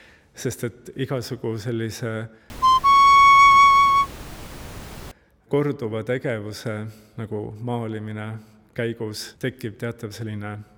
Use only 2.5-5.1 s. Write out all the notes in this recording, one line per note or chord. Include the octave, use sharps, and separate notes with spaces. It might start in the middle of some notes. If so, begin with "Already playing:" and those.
C6
C#6